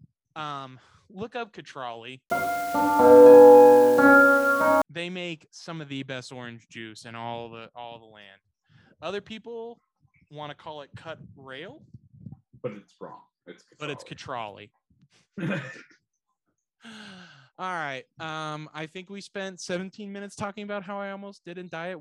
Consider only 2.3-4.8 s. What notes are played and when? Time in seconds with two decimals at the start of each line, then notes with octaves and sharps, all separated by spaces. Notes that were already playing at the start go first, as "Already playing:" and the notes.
2.31 F5
2.74 D4
2.99 B2
3.26 G#5
3.98 C#4
4.60 D#4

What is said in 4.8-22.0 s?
They make some of the best orange juice in all the all the land. Other people want to call it cut rail, But it's wrong. It's Catrali. but it's Catrali. All right. Um, I think we spent 17 minutes talking about how I almost didn't die at